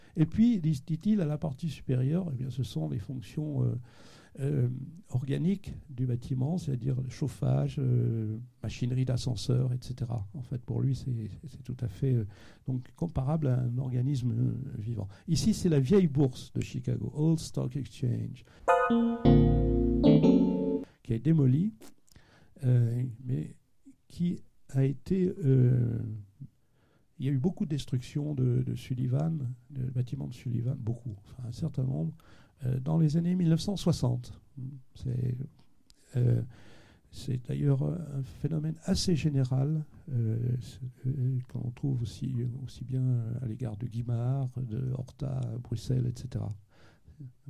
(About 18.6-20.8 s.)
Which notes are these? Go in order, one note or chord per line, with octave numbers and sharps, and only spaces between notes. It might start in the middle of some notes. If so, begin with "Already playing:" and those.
B4 C5 F5 A5 D#6 F#6
A#3
A1 D3 A#3 C4 F4
D#3 A3 C4 D4
F#3 A#3 C4 C#4 A4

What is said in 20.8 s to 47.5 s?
qui est démolie, mais qui a été il y a eu beaucoup de destruction de, Sullivan, de bâtiments de Sullivan, beaucoup, enfin un certain nombre, dans les années 1960. C'est euh, C'est d'ailleurs un phénomène assez général euh, euh, qu'on trouve aussi, aussi bien à l'égard de Guimard, de Horta, Bruxelles, etc.